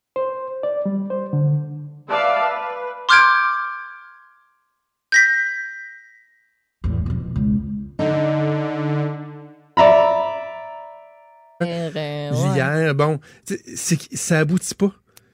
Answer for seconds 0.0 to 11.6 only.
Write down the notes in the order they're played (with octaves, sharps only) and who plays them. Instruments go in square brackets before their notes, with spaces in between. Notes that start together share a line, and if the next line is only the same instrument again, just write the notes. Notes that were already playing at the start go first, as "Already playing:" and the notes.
[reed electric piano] C5
D5
G3
C5
D3
[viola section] B4 D5 E5 F5 A5
B4
[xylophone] C6 D6 F6 G6 G#6 D7
G6 A#6 B6
[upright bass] E2 A2
F2 B2
C#2
[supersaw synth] D3 [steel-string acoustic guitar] D#4
[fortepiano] D5 E5 A#5 B5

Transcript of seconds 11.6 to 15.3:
euh, Hier, bon, c'est ça aboutit pas.